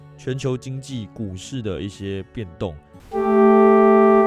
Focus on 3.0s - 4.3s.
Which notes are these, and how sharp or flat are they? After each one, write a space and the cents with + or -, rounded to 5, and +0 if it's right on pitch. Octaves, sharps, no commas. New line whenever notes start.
A3 -5 G4 +0